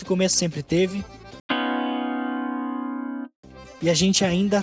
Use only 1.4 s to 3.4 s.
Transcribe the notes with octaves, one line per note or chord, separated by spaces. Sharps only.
B3 C#4 D#4 F4